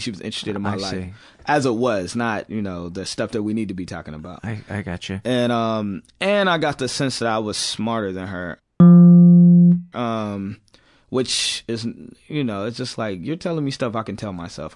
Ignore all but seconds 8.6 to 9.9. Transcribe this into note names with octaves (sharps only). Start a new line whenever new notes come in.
F3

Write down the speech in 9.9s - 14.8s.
Um which is you know, it's just like you're telling me stuff I can tell myself.